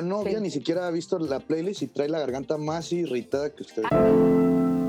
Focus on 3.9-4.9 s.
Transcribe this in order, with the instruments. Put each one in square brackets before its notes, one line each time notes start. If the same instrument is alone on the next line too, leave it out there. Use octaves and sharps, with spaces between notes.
[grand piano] D3 F3 A3 C4 E5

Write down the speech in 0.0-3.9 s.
novia Sí. ni siquiera ha visto la playlist y trae la garganta más irritada que ustedes.